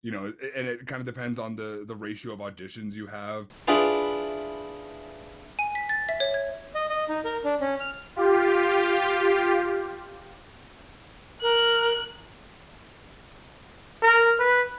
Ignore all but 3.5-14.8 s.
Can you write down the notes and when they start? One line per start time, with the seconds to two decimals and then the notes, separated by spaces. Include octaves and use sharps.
3.68 D4 E4 F4 G#4 B4
5.59 G#5
5.75 B6
5.89 A6
6.09 E5
6.20 C#5
6.34 G#6
6.75 D#5
6.90 D#5
7.09 D#4
7.25 A#4
7.44 D4
7.61 C#4
7.80 F6
8.16 F4 G4
11.42 A#4 F#6
14.03 A#4
14.39 B4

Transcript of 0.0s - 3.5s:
You know, and it kind of depends on the the ratio of auditions you have.